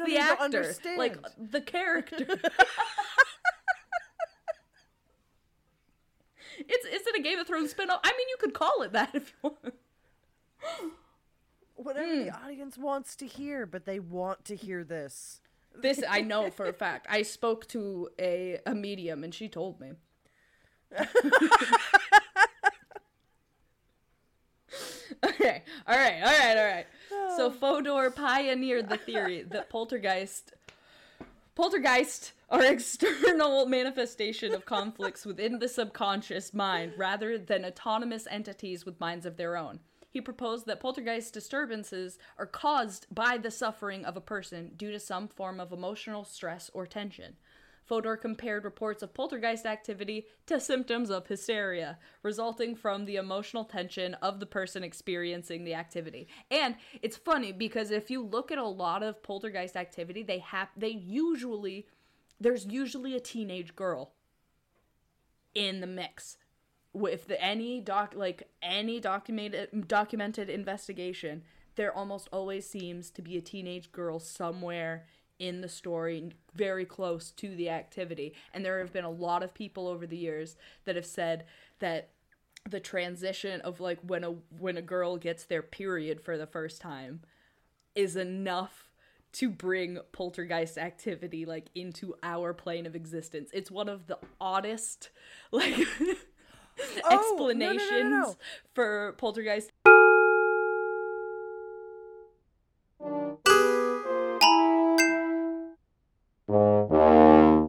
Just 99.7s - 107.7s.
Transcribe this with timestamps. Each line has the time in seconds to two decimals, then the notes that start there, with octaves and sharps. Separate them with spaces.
99.85 F#4 A4 G#5 F6 D#7
103.01 D#3 F#3 D4
103.46 B3 G4 G#4 B4 F#6 E7 F#7
104.05 A#3 F4 C5
104.41 E4 G#5 A#5 B5
104.98 G6 C7 E7
106.49 G#2
106.90 D#2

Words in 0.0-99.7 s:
no, no, the you actor, like the character. it's is it a Game of Thrones spinoff? I mean, you could call it that if you want. Whatever Hmm. the audience wants to hear, but they want to hear this. This I know for a fact. I spoke to a a medium and she told me. Okay. All right. All right. All right. So oh. Fodor pioneered the theory that poltergeist poltergeist are external manifestation of conflicts within the subconscious mind rather than autonomous entities with minds of their own. He proposed that poltergeist disturbances are caused by the suffering of a person due to some form of emotional stress or tension. Fodor compared reports of poltergeist activity to symptoms of hysteria, resulting from the emotional tension of the person experiencing the activity. And it's funny because if you look at a lot of poltergeist activity, they have they usually there's usually a teenage girl in the mix with the, any doc like any documented documented investigation there almost always seems to be a teenage girl somewhere in the story very close to the activity and there have been a lot of people over the years that have said that the transition of like when a when a girl gets their period for the first time is enough to bring poltergeist activity like into our plane of existence. It's one of the oddest like Oh, no, no, no, no, explanations for poltergeist